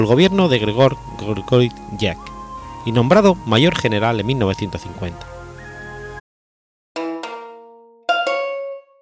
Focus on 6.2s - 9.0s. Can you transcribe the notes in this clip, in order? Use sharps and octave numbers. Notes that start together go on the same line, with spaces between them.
E3
A#3
F5
C#5